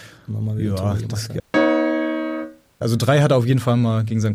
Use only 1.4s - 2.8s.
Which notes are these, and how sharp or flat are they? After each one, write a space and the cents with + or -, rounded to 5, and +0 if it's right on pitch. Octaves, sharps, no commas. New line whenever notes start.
B3 -30 D#4 +25 C#5 -15